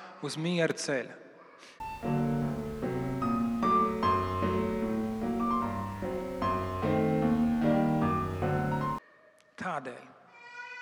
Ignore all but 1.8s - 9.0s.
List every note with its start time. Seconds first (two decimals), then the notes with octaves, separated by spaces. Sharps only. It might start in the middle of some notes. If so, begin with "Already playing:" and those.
Already playing: A5
2.03 D3 F#3 A#3
2.42 D2
2.82 C3 F#3
3.22 A#2 D#6
3.62 F#3 A3 D6
4.03 F#2 C6
4.42 F#3 A3
4.82 A2
5.21 F#3 A#3
5.40 D6
5.51 C6
5.62 G2 A#5
6.02 F#3 C4
6.42 F#2 C6
6.82 D#3 A3 C4
7.22 D#2
7.61 D#3 G3 A#3
8.01 F#2 D6
8.42 D3 F#3 A3 C4 F#5
8.72 A#5
8.81 C6